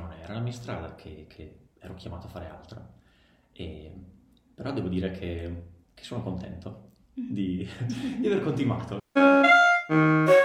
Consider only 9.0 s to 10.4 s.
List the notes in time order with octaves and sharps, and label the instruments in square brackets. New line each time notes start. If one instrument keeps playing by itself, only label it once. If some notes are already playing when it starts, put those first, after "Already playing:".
[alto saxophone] C#4
F5
D#3
[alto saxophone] F#4 [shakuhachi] C#5